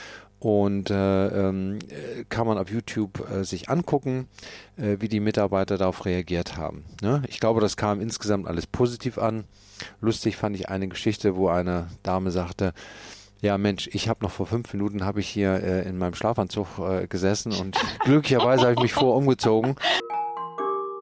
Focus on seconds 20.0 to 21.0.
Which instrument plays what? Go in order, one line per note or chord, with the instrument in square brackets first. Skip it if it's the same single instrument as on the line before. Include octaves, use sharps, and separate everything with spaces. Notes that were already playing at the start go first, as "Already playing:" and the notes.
Already playing: [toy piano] F4 A#4
G#5
A#5
C6
D4 G4 A#4 D6